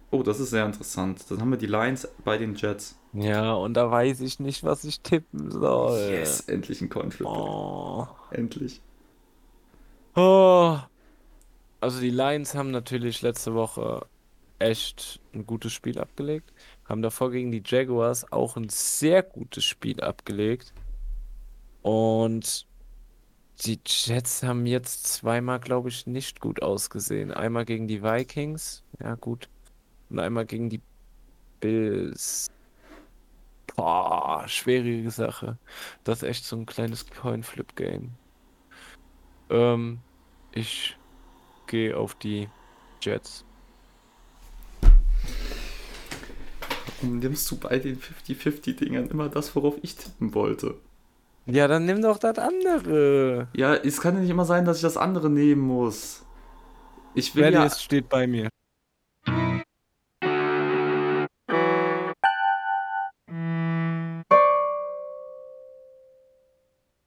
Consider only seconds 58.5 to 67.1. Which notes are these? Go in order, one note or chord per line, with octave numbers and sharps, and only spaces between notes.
B1 F#2 D#4 E4
D3 F#4
E3 F#3
G5 A5 F#6
E3
C5 D5 C#6